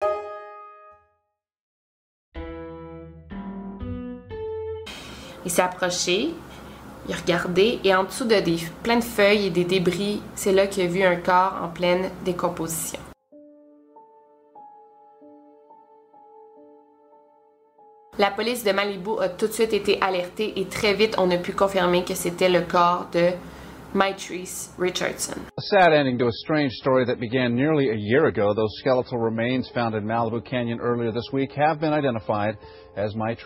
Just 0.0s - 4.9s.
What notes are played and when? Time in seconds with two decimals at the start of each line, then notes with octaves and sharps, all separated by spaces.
0.02 G#4 D#5 G#5
2.35 D#2 E3 E4 B4
3.31 F1 F#2 A#2 G3
3.80 G#1 F#2 B3
4.31 F2 A4